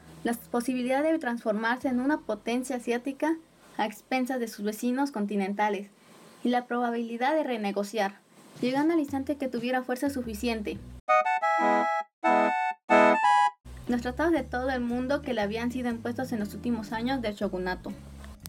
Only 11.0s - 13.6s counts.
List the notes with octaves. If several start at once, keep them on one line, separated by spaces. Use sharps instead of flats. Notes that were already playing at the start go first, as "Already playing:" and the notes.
D#5 F#5
F#5 A5
E5 G#5
G#3 B3 E4
G#3 B3 E4 F#5 A5
G#3 B3 E4 F#5 A5
A5
G#5 B5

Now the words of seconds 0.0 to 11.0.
la posibilidad de transformarse en una potencia asiática a expensas de sus vecinos continentales y la probabilidad de renegociar, llegando al instante que tuviera fuerza suficiente,